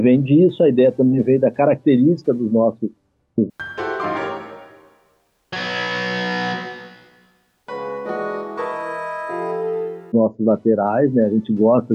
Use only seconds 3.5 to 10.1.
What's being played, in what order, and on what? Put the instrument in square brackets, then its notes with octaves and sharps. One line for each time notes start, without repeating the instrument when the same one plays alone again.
[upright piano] G6
E4 F#4 G4 A4 C5
A1 D#4 F5 C6 D6
G4 A#4 C#5
[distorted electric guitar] F#3 B3
[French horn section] C#3 G#3 G#4 [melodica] F#4 [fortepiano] B4
[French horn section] E3 [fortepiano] G#3 F#4 [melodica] D4 D#5
[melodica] E4 D#5 [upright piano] A#4 B4 [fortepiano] A5 C#6
[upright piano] F3 F4 G4 [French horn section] A4